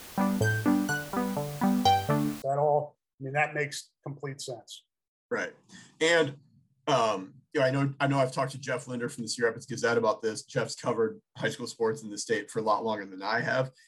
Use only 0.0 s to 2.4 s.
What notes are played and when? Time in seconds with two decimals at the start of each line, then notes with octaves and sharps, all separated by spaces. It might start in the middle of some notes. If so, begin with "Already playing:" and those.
0.18 G3 B3 D4
0.41 A2 G6
0.66 G3 B3 D4
0.89 D3 F#6
1.13 G3 B3
1.37 D3
1.61 G3 B3
1.85 G2 G5
2.09 D3 A3 D4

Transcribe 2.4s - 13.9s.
That all, I mean, that makes complete sense. Right. And um, you know, I know I know I've talked to Jeff Linder from the Cedar Rapids Gazette about this. Jeff's covered high school sports in the state for a lot longer than I have,